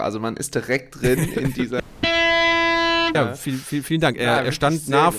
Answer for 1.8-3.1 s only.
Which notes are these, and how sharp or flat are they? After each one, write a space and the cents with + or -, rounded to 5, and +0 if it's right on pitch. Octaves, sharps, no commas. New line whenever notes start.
E4 +25